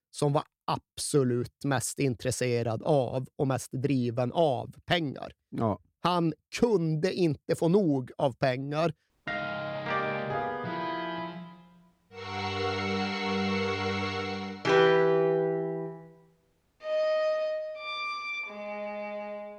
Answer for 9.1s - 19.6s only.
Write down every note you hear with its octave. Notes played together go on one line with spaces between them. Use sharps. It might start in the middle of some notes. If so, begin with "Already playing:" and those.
C#2 G#3 D#4 F5 A#6
A#3 G4 D5
B3 G#4 F5
F3 E4
G2 A#4 F#5 C#6 E6 C7
E3 G4 B4
D#5
D6
G#3